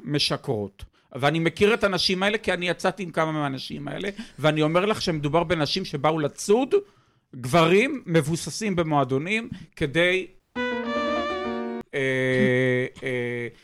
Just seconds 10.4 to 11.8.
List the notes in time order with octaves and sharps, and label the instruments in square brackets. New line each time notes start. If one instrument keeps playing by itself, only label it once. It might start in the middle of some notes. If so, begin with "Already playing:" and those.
[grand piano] B3 [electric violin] B4
[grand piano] A#3
[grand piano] B3 [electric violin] D5
[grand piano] D4
D#4
F4
F#4
A#3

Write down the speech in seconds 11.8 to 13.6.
אה, אה,